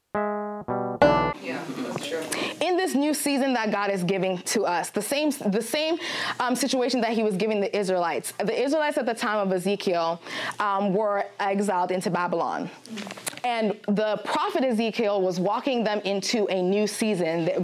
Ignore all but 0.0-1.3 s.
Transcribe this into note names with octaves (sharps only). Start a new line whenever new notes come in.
G#3 E5
B2 G3
B1 D3 E3 D4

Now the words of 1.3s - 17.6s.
Yeah, that's true. In this new season that God is giving to us, the same the same um, situation that He was giving the Israelites. The Israelites at the time of Ezekiel um, were exiled into Babylon. And the prophet Ezekiel was walking them into a new season.